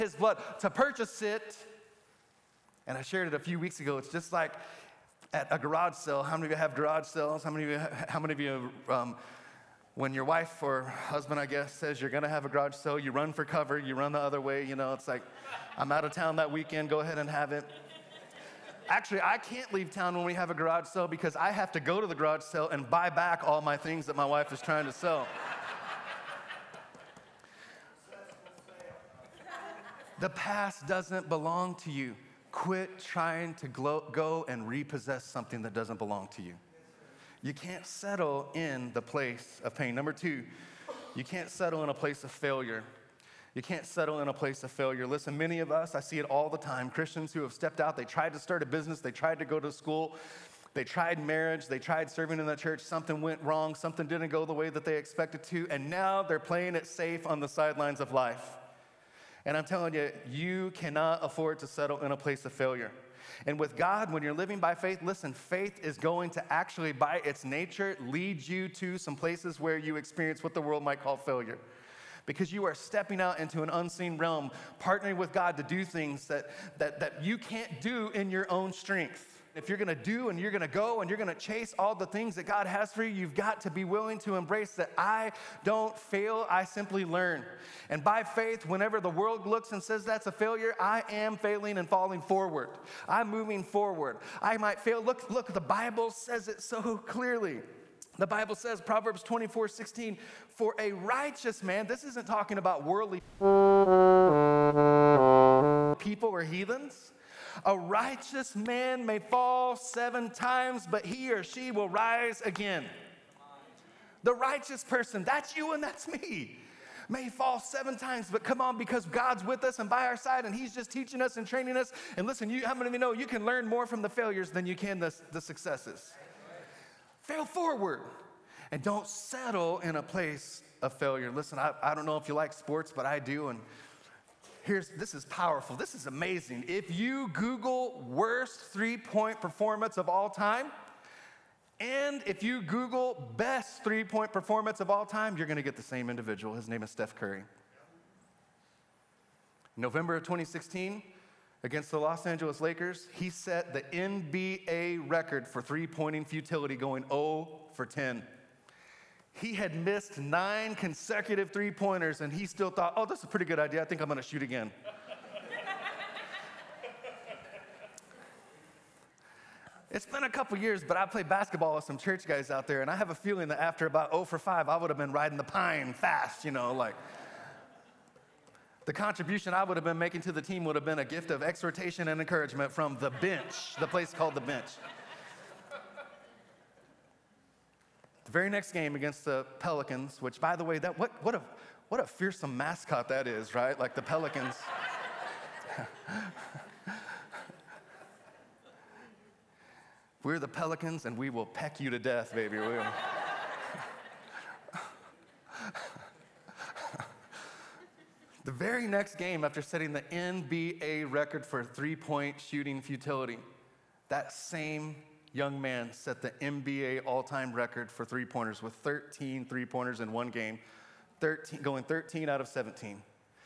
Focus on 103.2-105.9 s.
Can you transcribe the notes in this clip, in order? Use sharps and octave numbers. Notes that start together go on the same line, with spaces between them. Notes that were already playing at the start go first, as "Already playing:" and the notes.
G3
F#3
D3
D3
C3
D3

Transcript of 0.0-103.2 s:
his blood to purchase it and I shared it a few weeks ago. It's just like at a garage sale. How many of you have garage sales? How many of you, how many of you um, when your wife or husband, I guess, says you're gonna have a garage sale, you run for cover, you run the other way, you know, it's like, I'm out of town that weekend, go ahead and have it. Actually, I can't leave town when we have a garage sale because I have to go to the garage sale and buy back all my things that my wife is trying to sell. the past doesn't belong to you. Quit trying to go and repossess something that doesn't belong to you. You can't settle in the place of pain. Number two, you can't settle in a place of failure. You can't settle in a place of failure. Listen, many of us, I see it all the time Christians who have stepped out, they tried to start a business, they tried to go to school, they tried marriage, they tried serving in the church, something went wrong, something didn't go the way that they expected to, and now they're playing it safe on the sidelines of life. And I'm telling you, you cannot afford to settle in a place of failure. And with God, when you're living by faith, listen, faith is going to actually, by its nature, lead you to some places where you experience what the world might call failure. Because you are stepping out into an unseen realm, partnering with God to do things that, that, that you can't do in your own strength. If you're gonna do and you're gonna go and you're gonna chase all the things that God has for you, you've got to be willing to embrace that I don't fail, I simply learn. And by faith, whenever the world looks and says that's a failure, I am failing and falling forward. I'm moving forward. I might fail. Look, look, the Bible says it so clearly. The Bible says, Proverbs 24, 16, for a righteous man, this isn't talking about worldly